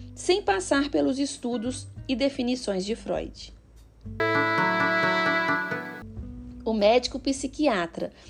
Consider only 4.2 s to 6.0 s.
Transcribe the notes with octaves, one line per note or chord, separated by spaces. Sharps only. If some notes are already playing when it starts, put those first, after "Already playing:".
Already playing: A2 A3 E4
D4
F#3
D4
F#3
D4
D4
B3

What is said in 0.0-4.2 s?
sem passar pelos estudos e definições de Freud.